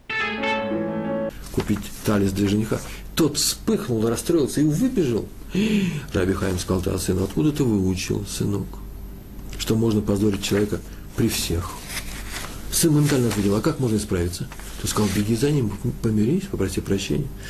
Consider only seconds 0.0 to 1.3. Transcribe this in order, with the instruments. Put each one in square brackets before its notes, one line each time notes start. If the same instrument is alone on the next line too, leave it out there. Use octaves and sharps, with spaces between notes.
[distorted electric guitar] A4
[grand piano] A3 [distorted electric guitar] G#4
[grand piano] C#4
[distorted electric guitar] A4
[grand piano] G#2
E3
A3
C#4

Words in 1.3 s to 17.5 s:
купить талис для жениха. Тот вспыхнул, расстроился и выбежал. Раби Хайм сказал, да, сын, откуда ты выучил, сынок, что можно позорить человека при всех? Сын моментально ответил, а как можно исправиться? Тот сказал, беги за ним, помирись, попроси прощения.